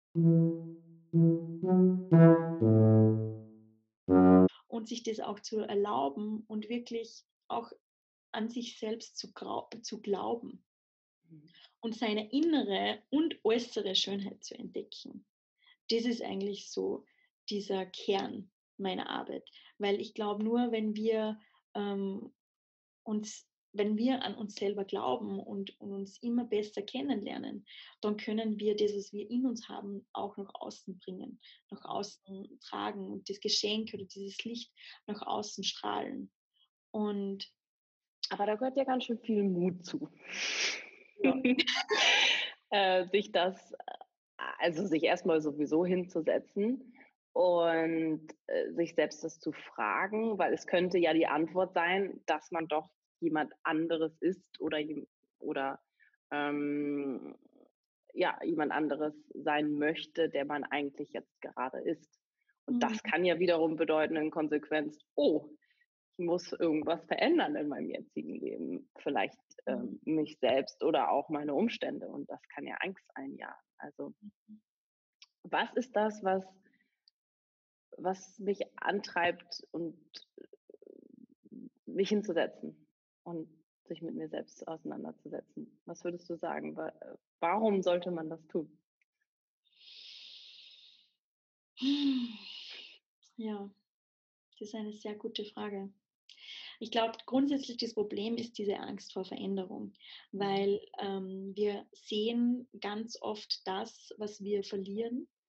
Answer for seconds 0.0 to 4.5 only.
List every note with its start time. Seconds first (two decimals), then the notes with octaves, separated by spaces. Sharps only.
0.16 E3
1.14 E3
1.63 F#3
2.12 E3
2.61 A2
4.08 F#2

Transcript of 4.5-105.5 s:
und sich das auch zu erlauben und wirklich auch an sich selbst zu, zu glauben mhm. und seine innere und äußere Schönheit zu entdecken. Das ist eigentlich so dieser Kern meiner Arbeit, weil ich glaube, nur wenn wir ähm, uns wenn wir an uns selber glauben und, und, uns immer besser kennenlernen, dann können wir das, was wir in uns haben, auch nach außen bringen, nach außen tragen und das Geschenk oder dieses Licht nach außen strahlen. Und aber da gehört ja ganz schön viel Mut zu. Ja. äh, sich das, also sich erstmal sowieso hinzusetzen und äh, sich selbst das zu fragen, weil es könnte ja die Antwort sein, dass man doch jemand anderes ist oder, oder ähm, ja, jemand anderes sein möchte, der man eigentlich jetzt gerade ist. Und mhm. das kann ja wiederum bedeuten in Konsequenz, oh, ich muss irgendwas verändern in meinem jetzigen Leben. Vielleicht ähm, mhm. mich selbst oder auch meine Umstände. Und das kann ja Angst einjagen. Also, mhm. was ist das, was, was mich antreibt und mich hinzusetzen? und sich mit mir selbst auseinanderzusetzen. Was würdest du sagen? Warum sollte man das tun? Ja, das ist eine sehr gute Frage. Ich glaube, grundsätzlich das Problem ist diese Angst vor Veränderung, weil ähm, wir sehen ganz oft das, was wir verlieren